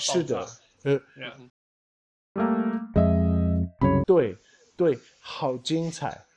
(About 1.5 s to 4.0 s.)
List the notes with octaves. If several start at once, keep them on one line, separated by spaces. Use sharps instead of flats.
G3 A3 A#3
F2 G#3 D#5 E5
C2 F#2 C#3 C#5 B5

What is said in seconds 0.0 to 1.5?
是的，呃，Yeah.